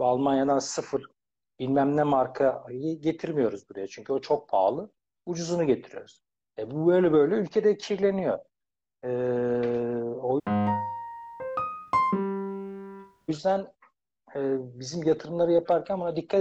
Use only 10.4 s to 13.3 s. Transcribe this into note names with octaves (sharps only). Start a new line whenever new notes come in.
G#2
A#5
C5
D#6
C6
G3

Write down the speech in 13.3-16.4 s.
yüzden e, bizim yatırımları yaparken buna dikkat